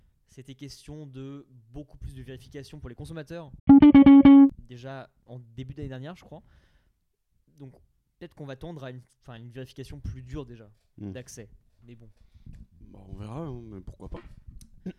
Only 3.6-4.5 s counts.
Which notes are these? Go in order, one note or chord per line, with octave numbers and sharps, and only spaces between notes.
C#4
D4
C#4
C#4
C#4